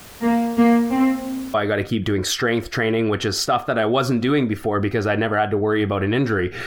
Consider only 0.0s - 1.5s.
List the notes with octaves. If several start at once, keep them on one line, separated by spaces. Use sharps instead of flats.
A#3
A#3
C4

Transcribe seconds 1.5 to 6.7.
I got to keep doing strength training, which is stuff that I wasn't doing before because I never had to worry about an injury.